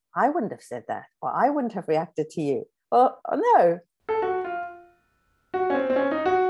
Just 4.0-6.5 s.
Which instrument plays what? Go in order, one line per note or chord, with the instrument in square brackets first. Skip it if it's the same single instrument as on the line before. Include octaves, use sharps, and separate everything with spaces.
[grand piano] A4
F#4
F4
F#4
C#4
C4
C4
C#4
D#4
F#4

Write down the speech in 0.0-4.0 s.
I wouldn't have said that, or I wouldn't have reacted to you. Well, no,